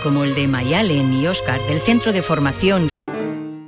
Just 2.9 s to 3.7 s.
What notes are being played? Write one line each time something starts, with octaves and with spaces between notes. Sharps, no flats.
D3
A3
D#3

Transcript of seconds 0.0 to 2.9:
como el de Mayalen y Oscar del Centro de Formación